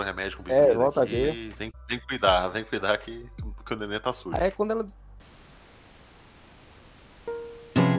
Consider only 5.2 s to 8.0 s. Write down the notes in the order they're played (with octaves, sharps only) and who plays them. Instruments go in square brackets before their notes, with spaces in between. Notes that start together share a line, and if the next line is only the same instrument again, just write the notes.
[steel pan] A#4
[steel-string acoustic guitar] C3 F3 G#4 [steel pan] C4 C#4 B4